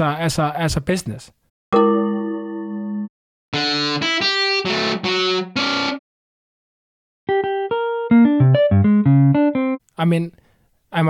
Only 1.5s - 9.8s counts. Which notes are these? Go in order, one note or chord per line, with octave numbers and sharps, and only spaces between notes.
G#3 E4 A#4 D6
D3
E4
G4
F#3 A3
F#3 F#4
C#4 D5
G4
G4
A#4
A#3
D4
C3
D5
G2
G#3
C#3
D4
C4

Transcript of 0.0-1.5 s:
as a as a business.